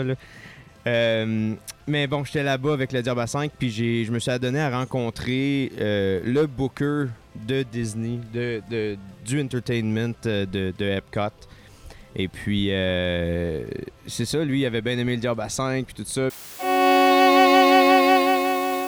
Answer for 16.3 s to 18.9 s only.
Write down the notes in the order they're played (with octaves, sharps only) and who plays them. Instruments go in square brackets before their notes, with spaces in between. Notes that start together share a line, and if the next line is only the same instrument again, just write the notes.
[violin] C#4 F#4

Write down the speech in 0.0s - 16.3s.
là. Euh, mais bon, j'étais là-bas avec le Diable à 5, puis j'ai- je me suis adonné à rencontrer euh, le booker de Disney, de, de- du entertainment euh, de, de Epcot. Et puis, euh, c'est ça, lui, il avait bien aimé le Diable à 5, puis tout ça.